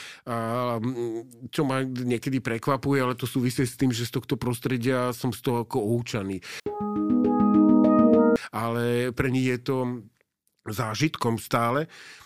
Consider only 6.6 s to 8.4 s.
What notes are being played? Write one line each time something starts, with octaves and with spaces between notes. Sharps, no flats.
G#4
G#3
D#4
B3
G#4
G#3
D#4
B3
D#5
A#3
A#4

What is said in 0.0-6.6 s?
A, čo ma niekedy prekvapuje, ale to súvisí s tým, že z tohto prostredia som z toho ako oučaný.